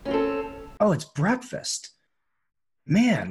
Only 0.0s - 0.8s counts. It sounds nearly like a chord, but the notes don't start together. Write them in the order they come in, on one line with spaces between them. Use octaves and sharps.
C#4 F#4 C4 A4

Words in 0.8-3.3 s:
oh it's breakfast. Man